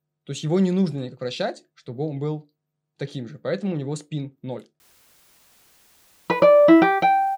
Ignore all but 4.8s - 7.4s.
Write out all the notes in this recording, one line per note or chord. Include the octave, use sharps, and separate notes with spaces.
B4
D5
E4
G4
G5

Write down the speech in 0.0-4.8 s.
то есть его не нужно никак вращать, чтобы он был таким же, поэтому у него спин 0.